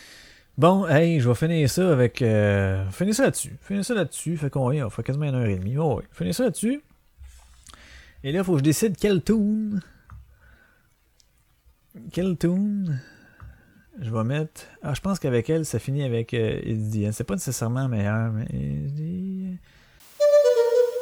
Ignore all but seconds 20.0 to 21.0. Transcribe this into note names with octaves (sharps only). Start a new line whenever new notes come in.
D5
D5
B4
A#4
B4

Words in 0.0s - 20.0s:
Bon, hey, je vais finir ça avec. Euh, finir ça là-dessus. Finir ça là-dessus. Fait qu'on on fait quasiment une heure et demie. Oh, ouais. Finir ça là-dessus. Et là, il faut que je décide quelle tune Quelle tune Je vais mettre. Ah, je pense qu'avec elle, ça finit avec euh, End. C'est pas nécessairement meilleur, mais. The-